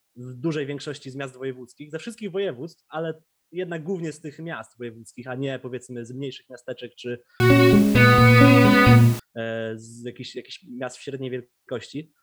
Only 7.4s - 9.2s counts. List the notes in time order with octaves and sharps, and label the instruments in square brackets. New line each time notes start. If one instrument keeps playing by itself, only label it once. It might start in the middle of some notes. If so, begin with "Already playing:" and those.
Already playing: [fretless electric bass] A#2 [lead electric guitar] F#4
[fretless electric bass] C#4
G#3
[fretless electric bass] A#2 [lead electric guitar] B3
[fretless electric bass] A#2
C#4
G#3
A#2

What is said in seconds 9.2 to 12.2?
e, z jakichś, jakichś miast w średniej wielkości.